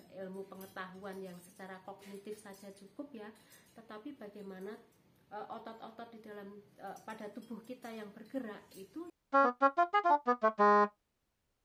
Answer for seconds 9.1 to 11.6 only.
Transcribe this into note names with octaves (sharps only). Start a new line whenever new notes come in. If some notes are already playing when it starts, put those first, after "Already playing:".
C#4
B3
C#4
F4
G#4
F4
D4
B3
A3
G#3